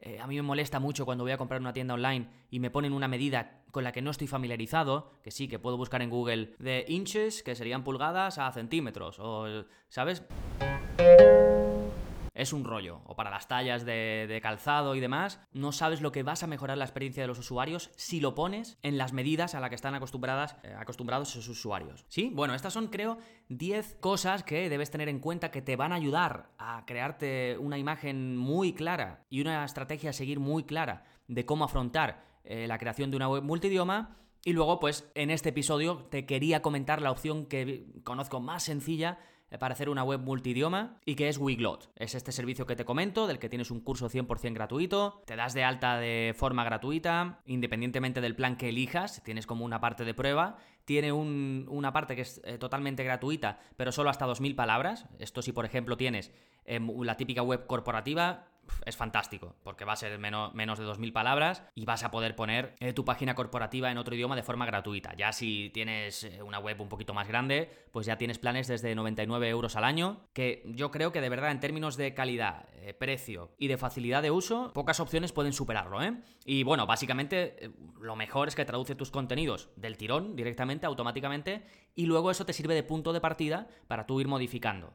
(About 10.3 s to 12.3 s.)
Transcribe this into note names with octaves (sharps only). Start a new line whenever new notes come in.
C#3
F3
G#3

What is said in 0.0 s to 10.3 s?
Eh, a mí me molesta mucho cuando voy a comprar una tienda online y me ponen una medida con la que no estoy familiarizado, que sí, que puedo buscar en Google de inches, que serían pulgadas, a centímetros, o, ¿sabes?